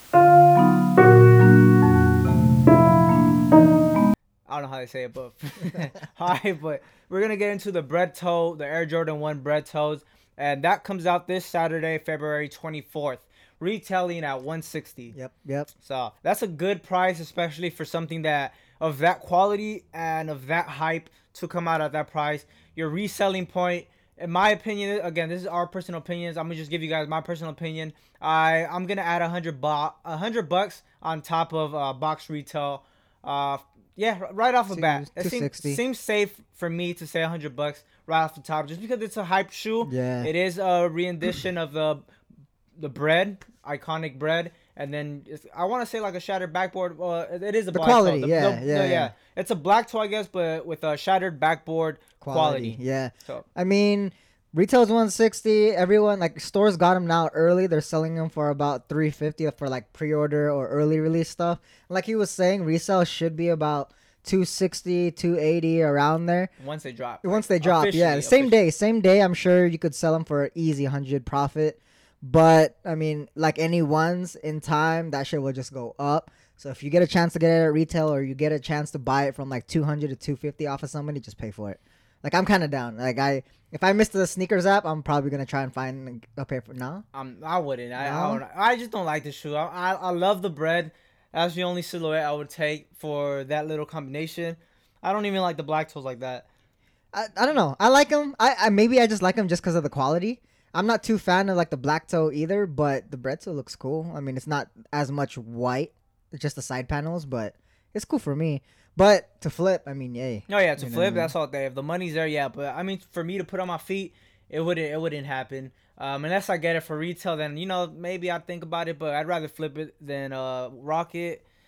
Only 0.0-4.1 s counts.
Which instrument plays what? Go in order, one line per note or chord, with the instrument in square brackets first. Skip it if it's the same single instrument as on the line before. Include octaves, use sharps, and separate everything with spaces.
[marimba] D3 [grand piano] F4
[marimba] F#3 B3 D#4
[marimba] A#2 [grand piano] F#4
[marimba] F#3 A#3 D4
F2
C3 E3 A3
[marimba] F3 [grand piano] E4
[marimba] A#3 D4
[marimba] E3 [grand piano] D#4
[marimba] G#3 B3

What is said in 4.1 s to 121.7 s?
I don't know how they say it, but all right. But we're gonna get into the Bred toe, the Air Jordan One Bred toes, and that comes out this Saturday, February twenty fourth, retailing at one sixty. yep, yep. So that's a good price, especially for something that of that quality and of that hype to come out at that price. Your reselling point, in my opinion, again, this is our personal opinions. I'm gonna just give you guys my personal opinion. I I'm gonna add a hundred bo- a hundred bucks on top of uh, box retail. Uh, yeah, right off the bat, it seems, seems safe for me to say a hundred bucks right off the top, just because it's a hype shoe. Yeah. it is a rendition of the the Bred, iconic Bred, and then it's, I want to say like a shattered backboard. Well, it is a The black quality. The- yeah, the- yeah, the- yeah. It's a black toe, I guess, but with a shattered backboard quality. Yeah. So I mean, retail's 160. Everyone like stores got them now early. They're selling them for about 350 for like pre-order or early release stuff. Like he was saying, resale should be about 260, 280 around there. once they drop, Once they drop, yeah, Officially, same day, same day. I'm sure you could sell them for an easy 100 profit. But I mean, like any ones in time, that shit will just go up. So if you get a chance to get it at retail or you get a chance to buy it from like 200 to 250 off of somebody, just pay for it. Like I'm kind of down. Like I, if I missed the sneakers app, I'm probably gonna try and find a pair for now. Um, I wouldn't. I, I, No? don't, I just don't like the shoe. I, I I love the Bred. That's the only silhouette I would take for that little combination. I don't even like the black toes like that. I, I don't know. I like them. I, I maybe I just like them just because of the quality. I'm not too fan of like the black toe either, but the Bred toe looks cool. I mean, it's not as much white, just the side panels, but it's cool for me. But to flip, I mean, yay. No, yeah, to You know what I flip, mean? that's all day. If the money's there, yeah. But I mean, for me to put on my feet, it wouldn't. It wouldn't happen. Um, unless I get it for retail, then you know maybe I think about it. But I'd rather flip it than uh rock it.